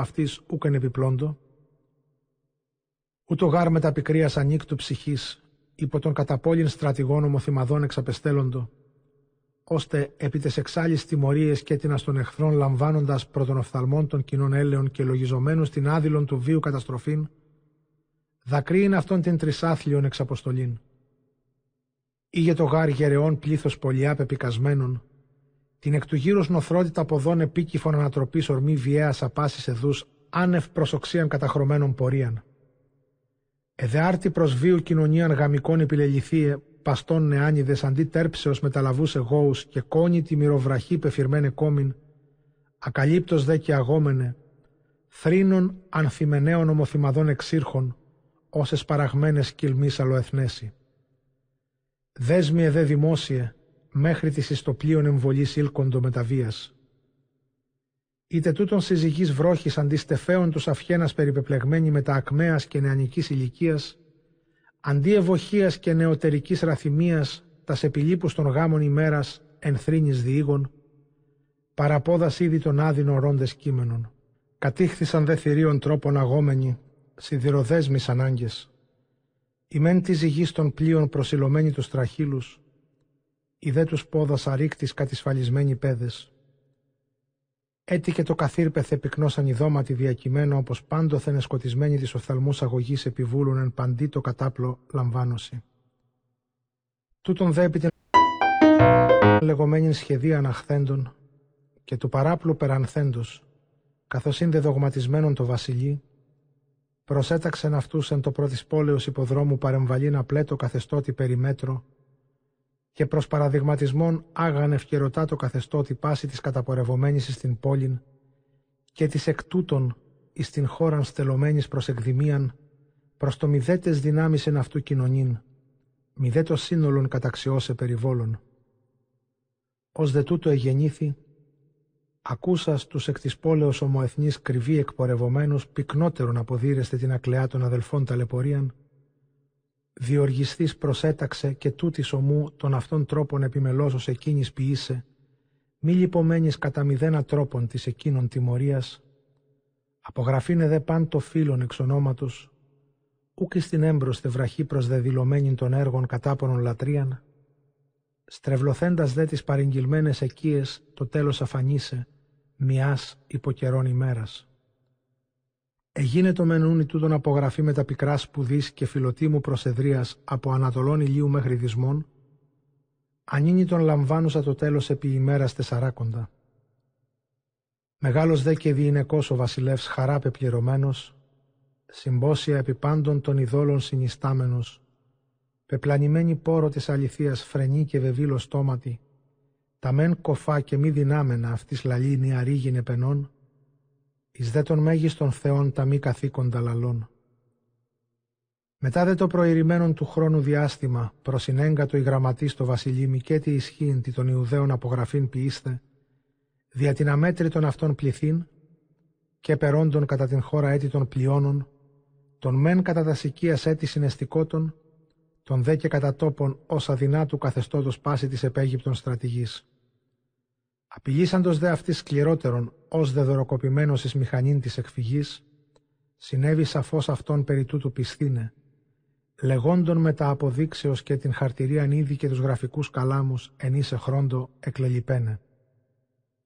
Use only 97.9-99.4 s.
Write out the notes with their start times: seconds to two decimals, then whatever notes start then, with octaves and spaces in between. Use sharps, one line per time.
98.14 B5
98.41 G5
98.62 D#4
98.79 B1
99.09 C5
99.22 G#2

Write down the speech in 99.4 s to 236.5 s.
λεγόμενη σχεδία αναχθέντων και του παράπλου περανθέντος, καθώς είναι δεδογματισμένον το βασιλεί, προσέταξεν αυτούς εν το πρώτης πόλεως υποδρόμου παρεμβαλήν απλέτο καθεστώτη περιμέτρο και προς παραδειγματισμόν άγαν ευκαιρωτά το καθεστώτη πάση της καταπορευομένης στην πόλην και της εκ τούτων εις την χώραν στελωμένης προς εκδημίαν προς το μηδέτες δυνάμεις εν αυτού κοινωνήν, μηδέτος σύνολον καταξιώσε περιβόλων. Ως δε τούτο εγεννήθη, ακούσας τους εκ της πόλεως ομοεθνής κρυβή εκπορευομένους πυκνότερον αποδίρεστε την ακλεά των αδελφών ταλαιπωρίαν, διοργιστής προσέταξε και τούτης ομού των αυτών τρόπων επιμελώσος εκείνης ποιήσε, μη λιπομένης κατά μηδένα τρόπων της εκείνων τιμωρίας, απογραφήνε δε παν το φίλον εξ ονόματος, ούκ στην έμπροσθε βραχή προσδεδηλωμένη των έργων κατάπονων λατρείαν, στρεβλωθέντας δε τις παρεγγυλμένες εκείες το τέλος αφανίσε, μιας υποκαιρών ημέρας. Εγίνε το μενούν τούτον απογραφή με τα πικρά σπουδής και φιλοτήμου προσεδρίας από Ανατολών ηλίου μέχρι δυσμών, ανήνει τον λαμβάνουσα το τέλος επί ημέρας τεσσαράκοντα. Μεγάλος δε και διηνεκός ο βασιλεύς χαρά πεπληρωμένος, συμπόσια επί πάντων των ειδόλων συνιστάμενος, πεπλανημένη πόρο της αληθείας φρενή και βεβήλο στόματι, τα μεν κοφά και μη δυνάμενα αυτής λαλήνη αρήγινε πενών, εις δε των μέγιστων θεών τα μη καθήκοντα λαλών. Μετά δε το προηρημένον του χρόνου διάστημα, προσυνέγκατο η γραμματή στο βασιλεί και τη ισχύν τη των Ιουδαίων απογραφήν ποιήστε, δια την αμέτρητον αυτών πληθύν, και περόντων κατά την χώρα έτη των πλειώνων, τον μεν κατά τας σικίας έτη συναισθηκότων, τον δε και κατά τόπον ως αδυνάτου καθεστώτος πάση της επέγυπτων στρατηγής. Απειλήσαντος δε αυτής σκληρότερον ως δε δωροκοπημένος εις μηχανήν της εκφυγής, συνέβη σαφώς αυτόν περί τούτου πισθήνε, λεγόντων με τα αποδείξεως και την χαρτηρίαν ήδη και τους γραφικούς καλάμους εν είσαι χρόντο εκλελιπένε.